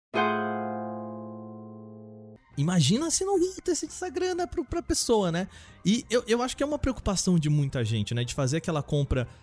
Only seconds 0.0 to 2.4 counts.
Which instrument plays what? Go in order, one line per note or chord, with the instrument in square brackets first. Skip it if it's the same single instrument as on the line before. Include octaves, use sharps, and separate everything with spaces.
[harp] A2 F4 G#4 C5 F#5 G6